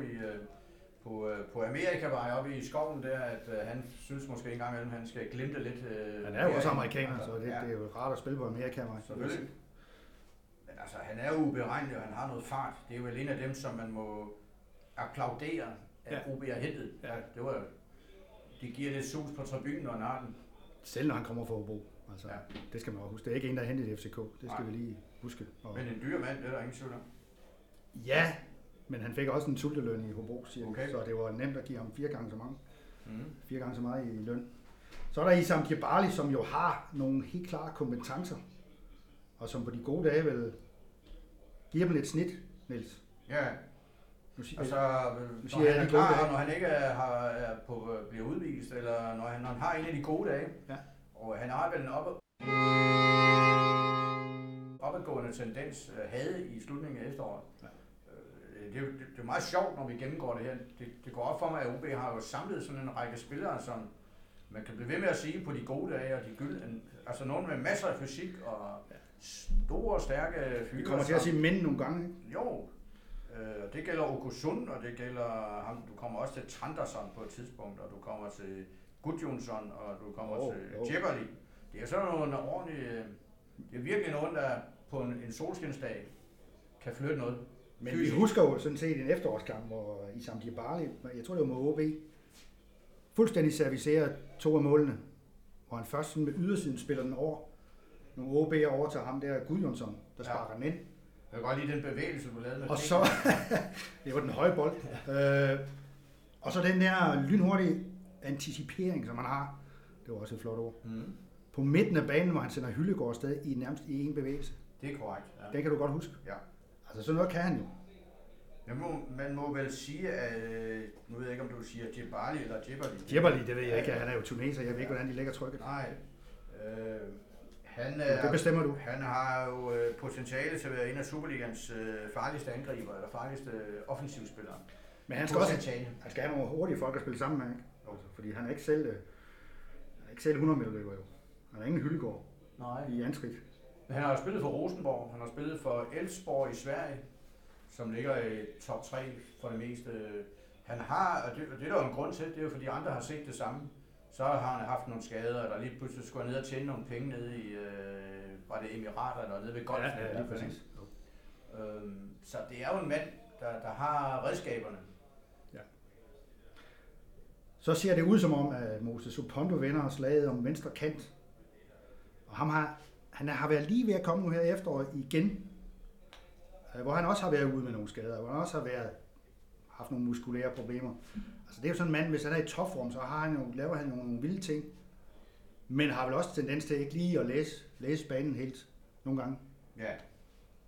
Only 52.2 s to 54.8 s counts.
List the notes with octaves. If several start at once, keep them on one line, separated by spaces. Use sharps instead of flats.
C3 G#4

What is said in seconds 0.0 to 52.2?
øh, på, på Amerikavej oppe i skoven der, at han synes måske en gang imellem, han skal glimte lidt. han er jo også amerikaner, så det, ja. det er jo rart at spille på Amerikavej. Selvfølgelig. Men altså, han er jo uberegnelig, og han har noget fart. Det er jo en af dem, som man må applaudere, at ja. OB har hentet. Ja. Det var det giver lidt sus på tribunen og narten. Selv når han kommer fra Hobro. Altså, ja. Det skal man også huske. Det er ikke en, der er hentet i FCK. Det skal Nej. vi lige huske. Og... Men en dyr mand, det er der ingen tvivl om. Ja, men han fik også en sulteløn i Hobro, siger okay. så det var nemt at give ham fire gange så mange. Mm. Fire gange så meget i løn. Så er der Isam Kibali, som jo har nogle helt klare kompetencer og som på de gode dage vil give dem lidt snit, Niels. Ja, nu siger, altså, nu siger når han er klar, når han ikke er, har, er på, bliver udvist, eller når han, når han har en af de gode dage, ja. Og han har vel en op,